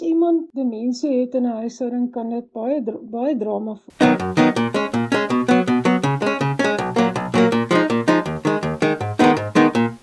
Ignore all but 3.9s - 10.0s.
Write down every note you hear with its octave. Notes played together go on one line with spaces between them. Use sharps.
D#3 F#3 B3 D#4
F#2
D#3 F#3 B3 D#4
A#2
G#3 C#4
A#2
G#3 C#4
B2
F#3 B3
B2
F#3 B3
C#3
G#3 C#4
C#3
C#4
G#3
B1
A#2 F#3 A#3
B1
A#2 F#3 A#3
A#2
F3 G#3 D#4
A#2
F3 G#3 D#4
D#2
D#3 G#3
D#2
D#3 G#3
G#2
D#3 G#3 B3 D#4
G#2
D#3 G#3 B3 D#4
A#2